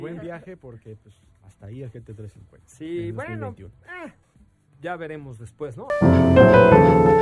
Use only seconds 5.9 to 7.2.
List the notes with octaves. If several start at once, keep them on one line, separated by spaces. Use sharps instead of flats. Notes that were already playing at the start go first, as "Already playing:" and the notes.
Already playing: D5
F#1 F2 C3
A#1 A2 F#3 C5
B4
D#2 C#3 F3 A4
A4
A4